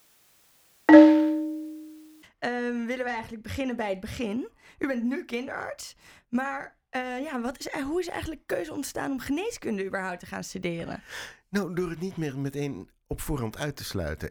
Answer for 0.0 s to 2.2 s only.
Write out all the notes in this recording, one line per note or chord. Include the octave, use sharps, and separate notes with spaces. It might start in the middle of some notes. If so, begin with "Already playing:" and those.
D#4 D5